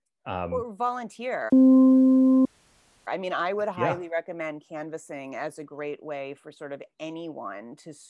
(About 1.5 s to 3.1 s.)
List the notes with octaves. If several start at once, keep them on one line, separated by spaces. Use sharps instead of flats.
C4